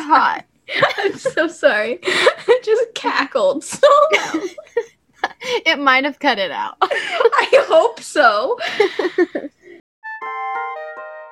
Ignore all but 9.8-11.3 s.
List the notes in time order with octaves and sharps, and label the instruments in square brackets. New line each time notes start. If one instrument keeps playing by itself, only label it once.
[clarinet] A5
[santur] A4 G5 [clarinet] C6
[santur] A#4
[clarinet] D#5
[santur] C5 [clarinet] D#5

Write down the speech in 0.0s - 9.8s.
hot. I'm so sorry. I just cackled so loud. It might have cut it out. I hope so.